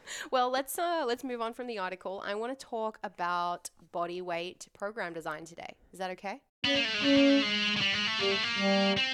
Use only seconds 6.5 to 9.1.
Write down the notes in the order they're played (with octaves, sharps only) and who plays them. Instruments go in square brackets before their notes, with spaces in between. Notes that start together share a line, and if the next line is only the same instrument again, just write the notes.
[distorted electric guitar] B3 [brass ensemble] C#4
[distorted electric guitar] A#3
A3
G#3
[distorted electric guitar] A3 [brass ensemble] C#4
[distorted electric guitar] A#3
A3
G#3
G#3
G3
G#3
A3
[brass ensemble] G3 [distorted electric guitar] A#3
[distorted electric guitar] A3
A#3
[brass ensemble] G3
[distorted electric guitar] C4